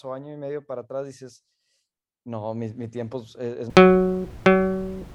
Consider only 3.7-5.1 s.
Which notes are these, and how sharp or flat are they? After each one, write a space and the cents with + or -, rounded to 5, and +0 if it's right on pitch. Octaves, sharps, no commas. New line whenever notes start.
F#3 +0
F#3 +35